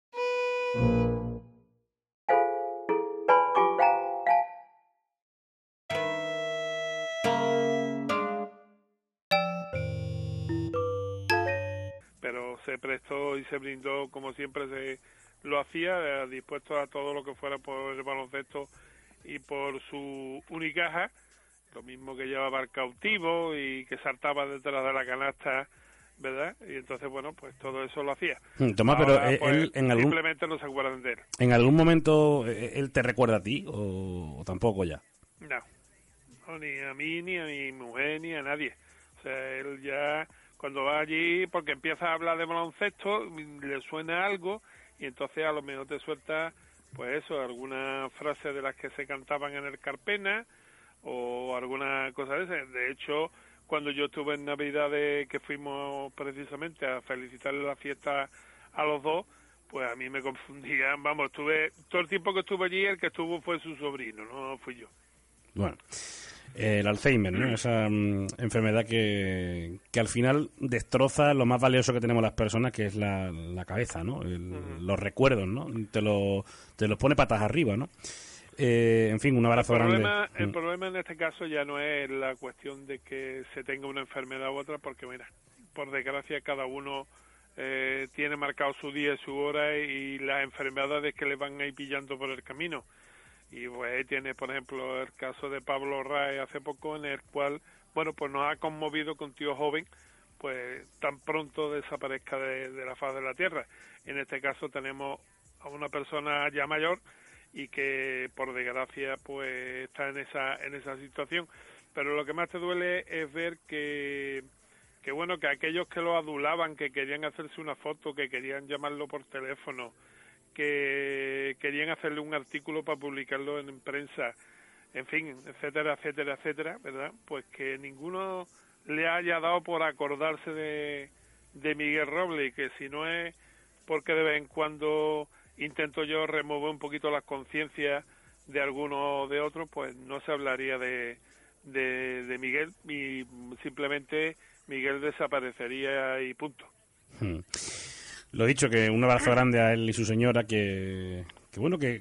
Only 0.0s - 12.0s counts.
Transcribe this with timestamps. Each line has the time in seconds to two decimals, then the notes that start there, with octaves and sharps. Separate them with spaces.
0.15 B4
0.76 A#1
2.29 F4 G#4 A4 C5 F5 G#5
2.89 E4 G#4 A4
3.28 B4 D5 G#5 A5 B5 C6
3.55 F4 G4 G#5 C#6 D6
3.78 C5 F5 G5 G#5 A#5
4.27 F5 G#5 A5
5.90 D#3 B4 E5
7.24 C#3 A#3 A#4
8.09 G#3 D4 F5
9.31 F3 D5 G5 E6 E7
9.73 F2 A2 D#3 C5 D7
10.49 E4
10.74 G2 B4 D6
11.30 F4 A4 F5 A5 G#6
11.46 C#5 A#6 D#7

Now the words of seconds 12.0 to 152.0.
pero se prestó y se brindó como siempre se lo hacía, eh, dispuesto a todo lo que fuera por el baloncesto y por su Unicaja, lo mismo que llevaba el cautivo y que saltaba detrás de la canasta, ¿verdad? Y entonces, bueno, pues todo eso lo hacía. Mm, Tomás, pero, Ahora, pues, él en algún- simplemente no se acuerdan de él. ¿En algún momento eh, él te recuerda a ti o, o tampoco ya? No. No, ni a mí, ni a mi mujer, ni a nadie. O sea, él ya, cuando va allí, porque empieza a hablar de baloncesto, le suena algo, y entonces a lo mejor te suelta, pues eso, alguna frase de las que se cantaban en el Carpena, o alguna cosa de ese. De hecho, cuando yo estuve en Navidad, que fuimos precisamente a felicitarle la fiesta a los dos, pues a mí me confundían, vamos, estuve, todo el tiempo que estuve allí, el que estuvo fue su sobrino, no fui yo. Bueno, el Alzheimer, ¿no? Esa mm, enfermedad que, que al final destroza lo más valioso que tenemos las personas, que es la, la cabeza, ¿no? El- Los recuerdos, ¿no? Te, lo, te los pone patas arriba, ¿no? Eh, en fin, un abrazo el grande. problema, el Mm. problema en este caso ya no es la cuestión de que se tenga una enfermedad u otra, porque mira, por desgracia cada uno eh, tiene marcado su día y su hora y las enfermedades que le van a ir pillando por el camino. Y pues tiene, por ejemplo, el caso de Pablo Rae hace poco, en el cual, bueno, pues nos ha conmovido con tío joven, pues tan pronto desaparezca de, de la faz de la tierra. En este caso tenemos a una persona ya mayor y que por desgracia pues está en esa en esa situación pero lo que más te duele es ver que que bueno que aquellos que lo adulaban que querían hacerse una foto que querían llamarlo por teléfono que querían hacerle un artículo para publicarlo en prensa, en fin, etcétera, etcétera, etcétera, ¿verdad? Pues que ninguno le haya dado por acordarse de, de Miguel Roble que si no es porque de vez en cuando intento yo remover un poquito las conciencias de algunos o de otros, pues no se hablaría de, de, de Miguel y simplemente Miguel desaparecería y punto. Hmm. Lo dicho, que un abrazo grande a él y su señora, que, que bueno, que